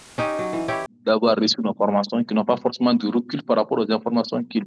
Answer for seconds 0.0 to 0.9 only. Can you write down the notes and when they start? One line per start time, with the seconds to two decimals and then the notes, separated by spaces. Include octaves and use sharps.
0.18 C#4 D#4 G4
0.39 F#3
0.53 E3
0.68 E4 G4 C#5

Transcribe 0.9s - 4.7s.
d'avoir reçu une information, qui n'ont pas forcément de recul par rapport aux informations qu'ils